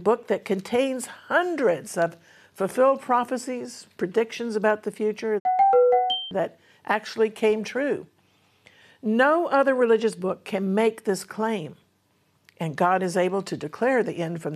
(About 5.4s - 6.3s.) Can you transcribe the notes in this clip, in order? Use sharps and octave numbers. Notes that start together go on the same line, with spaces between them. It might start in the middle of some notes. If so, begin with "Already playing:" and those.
F#5
G5
B4
F#5
G7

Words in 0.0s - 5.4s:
book that contains hundreds of fulfilled prophecies, predictions about the future